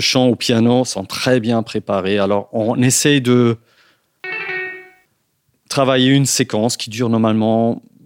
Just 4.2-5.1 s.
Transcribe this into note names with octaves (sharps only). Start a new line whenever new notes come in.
F#4
A4
G4
F#4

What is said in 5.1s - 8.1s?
travailler une séquence qui dure normalement